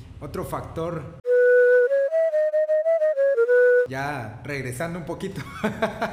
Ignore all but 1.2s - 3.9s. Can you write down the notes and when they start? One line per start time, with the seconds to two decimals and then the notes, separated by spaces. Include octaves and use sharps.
1.26 B4
1.89 C#5
2.10 E5
2.32 D#5
2.52 D#5
2.68 D#5
2.84 E5
3.00 D#5
3.15 C#5
3.36 A#4
3.47 B4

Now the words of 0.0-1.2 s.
otro factor,